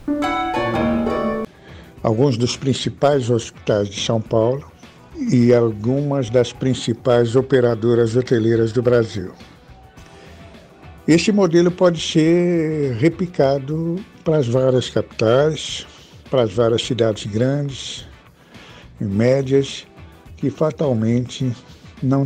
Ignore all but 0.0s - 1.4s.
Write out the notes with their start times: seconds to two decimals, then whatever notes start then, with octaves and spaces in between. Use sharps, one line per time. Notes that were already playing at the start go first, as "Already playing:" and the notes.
0.08 D4
0.22 E4 F#5 E6 C#7
0.54 A#2 B4 C#5 D5 A5
0.74 D#2 G3 G#3 E4
1.06 F#4 A4 B4 D5 D#5
1.21 A3